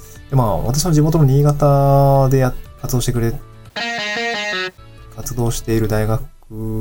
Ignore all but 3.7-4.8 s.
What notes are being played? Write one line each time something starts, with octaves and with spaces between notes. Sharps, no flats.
G#3
A#3
G#3
A#3
G#3
F#3